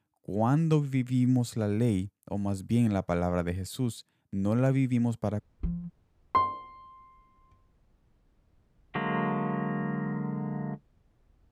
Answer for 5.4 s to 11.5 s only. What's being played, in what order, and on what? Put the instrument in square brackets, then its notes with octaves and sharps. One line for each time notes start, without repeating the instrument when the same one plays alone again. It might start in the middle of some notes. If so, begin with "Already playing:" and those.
[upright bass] F3
[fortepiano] C6
[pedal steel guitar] D3 F#3 G#3 A#3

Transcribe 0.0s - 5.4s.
cuando vivimos la ley, o más bien la palabra de Jesús, no la vivimos para